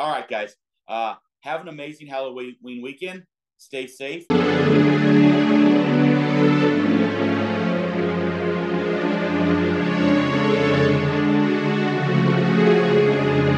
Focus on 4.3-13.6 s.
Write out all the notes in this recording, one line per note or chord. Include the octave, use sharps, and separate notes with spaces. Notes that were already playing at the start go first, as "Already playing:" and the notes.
Already playing: F#2 D3 F3 B3 D4 G#4 A4
D3 F#3 A3 D4
D3 F#3 B3 D4
A4
G#2 F3 A3 C#4
F#2 F3 G#3
F#2 F3 G#3 D4
F2 C#3 G#3 D4 C#5
A4
D3 G#3 D4
F#4
C#3 F3 A3
G#4
F2 C#3 G#3 D4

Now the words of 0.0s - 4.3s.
All right, guys. Uh, have an amazing Halloween weekend. Stay safe.